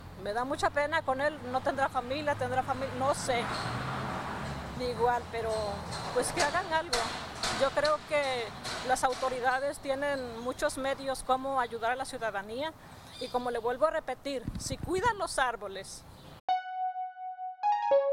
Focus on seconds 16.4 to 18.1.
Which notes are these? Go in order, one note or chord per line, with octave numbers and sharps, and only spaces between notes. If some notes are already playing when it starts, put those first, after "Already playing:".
F#5
G#5
A#5
G#5
C#5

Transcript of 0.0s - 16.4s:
me da mucha pena con él, no tendrá familia, tendrá familia, no sé, igual, pero pues que hagan algo. Yo creo que las autoridades tienen muchos medios como ayudar a la ciudadanía y como le vuelvo a repetir, si cuidan los árboles,